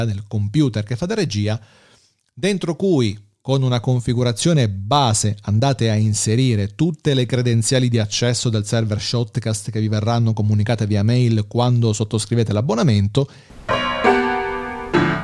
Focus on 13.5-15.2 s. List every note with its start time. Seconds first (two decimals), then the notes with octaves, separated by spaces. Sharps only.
13.69 B1 C5 C#5
14.04 A#3 B3 G4 F#5 A5
14.94 E2 A2 D3 F3